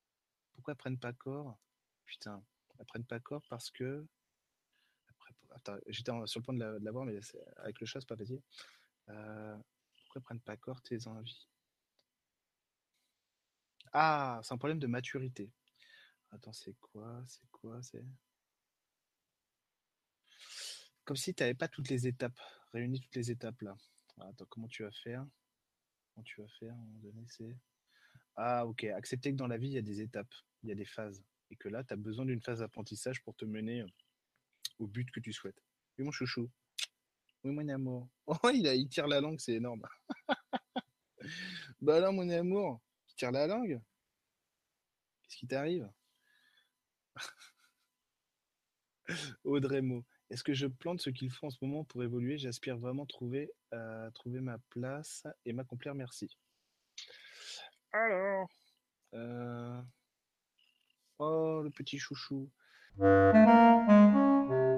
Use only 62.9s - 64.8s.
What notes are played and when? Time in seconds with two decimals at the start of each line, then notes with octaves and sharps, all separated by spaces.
62.97 G2
63.33 A3
63.46 A#3
63.88 G#3
64.13 C#4
64.48 C3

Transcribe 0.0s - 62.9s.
Pourquoi elles prennent pas corps? Putain, elles prennent pas corps parce que. j'étais sur le point de l'avoir, mais avec le chat, c'est pas facile. Euh, pourquoi elles prennent pas corps tes envies? Ah, c'est un problème de maturité. Attends, c'est quoi C'est quoi C'est comme si tu n'avais pas toutes les étapes, réuni toutes les étapes là. Attends, comment tu vas faire? Comment tu vas faire. Ah, ok. Accepter que dans la vie, il y a des étapes, il y a des phases. Et que là, tu as besoin d'une phase d'apprentissage pour te mener euh, au but que tu souhaites. Oui, mon chouchou. Oui, mon amour. Oh, il, a, il tire la langue, c'est énorme. bah là, mon amour, tu tires la langue? Qu'est-ce qui t'arrive? Audrey Mo. Est-ce que je plante ce qu'il faut en ce moment pour évoluer? J'aspire vraiment trouver, euh, trouver ma place et m'accomplir. Merci. Alors, euh, oh le petit chouchou.